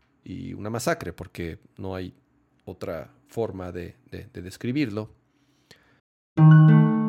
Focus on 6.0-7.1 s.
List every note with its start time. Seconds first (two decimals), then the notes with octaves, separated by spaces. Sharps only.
6.37 D#3
6.51 F#6
6.68 A3